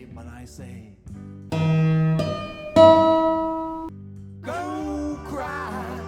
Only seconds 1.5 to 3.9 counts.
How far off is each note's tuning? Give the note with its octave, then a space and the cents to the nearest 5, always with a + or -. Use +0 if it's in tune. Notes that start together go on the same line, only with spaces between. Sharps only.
D#3 +40
D#5 -35
E4 -35